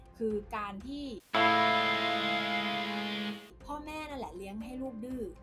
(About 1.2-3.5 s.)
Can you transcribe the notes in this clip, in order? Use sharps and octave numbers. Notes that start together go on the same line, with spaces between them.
A2 G#3 E4 F4 F5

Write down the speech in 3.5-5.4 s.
พ่อแม่นั่นแหละเลี้ยงให้ลูกดื้อ